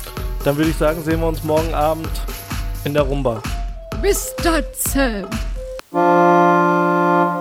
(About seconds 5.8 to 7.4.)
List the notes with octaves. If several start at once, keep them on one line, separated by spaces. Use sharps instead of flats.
F3 D4 F4